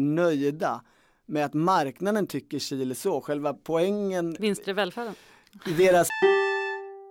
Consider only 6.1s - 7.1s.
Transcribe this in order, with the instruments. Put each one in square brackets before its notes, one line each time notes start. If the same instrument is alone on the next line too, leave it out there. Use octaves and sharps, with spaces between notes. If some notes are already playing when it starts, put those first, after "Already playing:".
Already playing: [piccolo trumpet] A5
[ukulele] G4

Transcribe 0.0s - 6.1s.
nöjda med att marknaden tycker si eller så? Själva poängen Vinster i välfärden. i deras